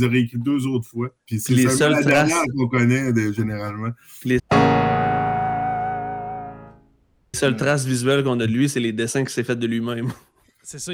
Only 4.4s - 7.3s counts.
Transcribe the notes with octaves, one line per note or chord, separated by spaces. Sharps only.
A1 C#3 A#3 G#4 F#5 C#6